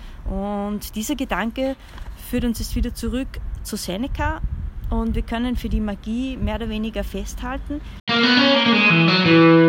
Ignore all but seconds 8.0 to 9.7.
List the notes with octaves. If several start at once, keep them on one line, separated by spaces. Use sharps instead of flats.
A#3
B3
C#4
A#3
A#3
G#3
E3
F#3
E3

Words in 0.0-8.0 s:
Und dieser Gedanke führt uns jetzt wieder zurück zu Seneca und wir können für die Magie mehr oder weniger festhalten,